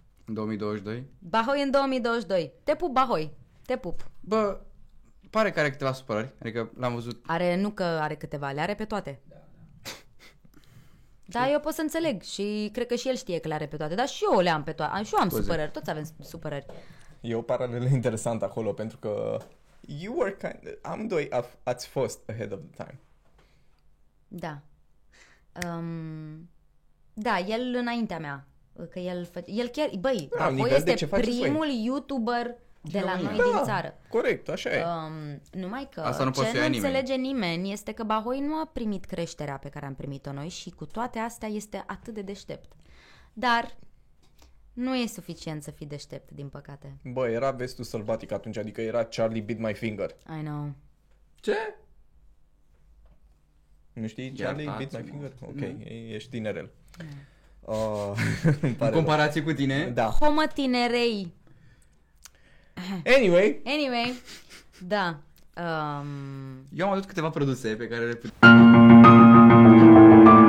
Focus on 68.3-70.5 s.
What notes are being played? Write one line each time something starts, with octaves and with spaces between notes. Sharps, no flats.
A#2 F6
A#2
A#2
A#2
A#2 D#6
A#2
A#2
A#2
A2
E3
A2
A2
A2 D6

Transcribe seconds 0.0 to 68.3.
În 2022. Bahoi în 2022. Te pup, Bahoi. Te pup. Bă, pare că are câteva supărări, adică l-am văzut Are, nu că are câteva, le are pe toate. Da, da. Da, eu pot să înțeleg și cred că și el știe că le are pe toate, dar și eu le am pe toate. Și eu am Scuze. supărări, toți avem supărări. E o paralelă interesantă acolo pentru că you were kind amândoi af- ați fost ahead of the time. Da. Um, da, el înaintea mea. Că el, fă... el chiar, băi, Da, da, nivel este de ce faceți voi. primul YouTuber de la noi din țară. corect, așa e. Um, numai că Asta nu poate ce să nu ia nimeni. înțelege nimeni este că Bahoi nu a primit creșterea pe care am primit-o noi și cu toate astea este atât de deștept. Dar nu e suficient să fii deștept, din păcate. Bă, era vestul sălbatic atunci, adică era Charlie Beat My Finger. I know. Ce? Nu știi Ia Charlie tați, Beat My mă. Finger? Ok, Nu. e- ești tinerel. Uh, îmi În pare rău. comparație cu tine? Da. Homă tinerei. Anyway, Anyway, da. Um, Eu am adus câteva produse pe care le putem...